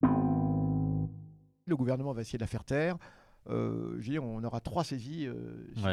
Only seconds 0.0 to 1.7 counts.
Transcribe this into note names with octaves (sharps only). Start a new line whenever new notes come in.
G#1 B3 C4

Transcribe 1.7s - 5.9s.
Le gouvernement va essayer de la faire taire. Euh, je veux dire, on aura trois saisies euh, Ouais.